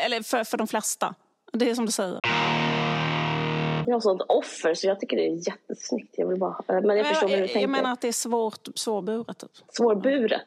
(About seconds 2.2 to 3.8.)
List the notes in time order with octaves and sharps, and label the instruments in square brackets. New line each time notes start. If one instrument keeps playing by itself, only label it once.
[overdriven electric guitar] D#2 A#2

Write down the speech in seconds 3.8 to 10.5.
Jag har sånt offer så jag tycker det är jättesnyggt. Jag vill bara, men jag förstår jag, du tänker. Jag menar att det är svårt, svårburet. Typ. Svårburet,